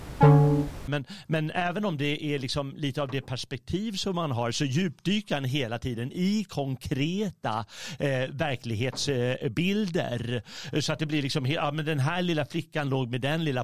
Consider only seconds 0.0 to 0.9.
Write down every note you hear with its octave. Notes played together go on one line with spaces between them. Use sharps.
D3 C#4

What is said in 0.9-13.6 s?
Men, men även om det är liksom lite av det perspektiv som man har så djupdyker han hela tiden i konkreta eh, verklighetsbilder. Så att det blir liksom, ja, men den här lilla flickan låg med den lilla